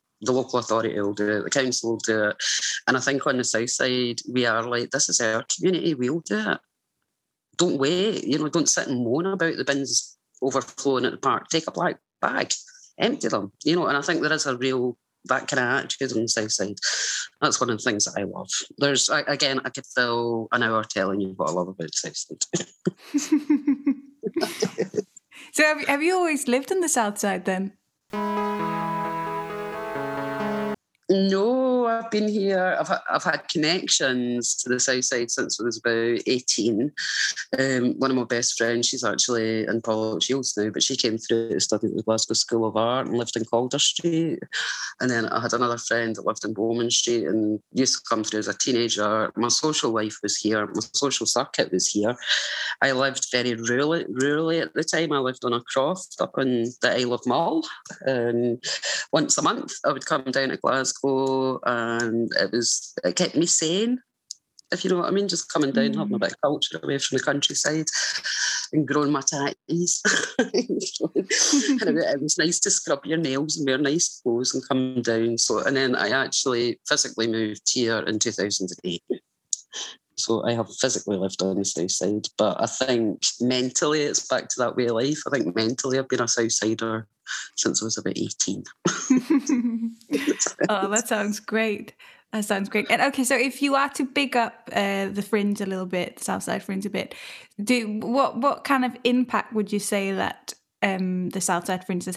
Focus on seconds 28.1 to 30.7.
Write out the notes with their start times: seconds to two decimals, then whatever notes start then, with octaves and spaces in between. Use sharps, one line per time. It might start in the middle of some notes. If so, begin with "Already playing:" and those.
28.13 G#3 E4
28.37 G#4
28.59 E3 E4
28.81 E3
29.05 E3
29.26 G#4
29.49 G#3 G#4
29.72 A3 G#4
29.95 C#3
30.17 C#3
30.40 G#3